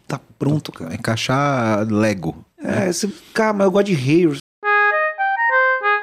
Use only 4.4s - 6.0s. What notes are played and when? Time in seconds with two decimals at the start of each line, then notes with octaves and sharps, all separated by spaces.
4.65 G#4
4.92 D#5
5.19 G5
5.37 A#5
5.51 C5
5.83 G#4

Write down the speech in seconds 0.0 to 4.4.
Tá pronto, cara. Encaixar Lego. É, né? Você, cara, mas eu gosto de Rails.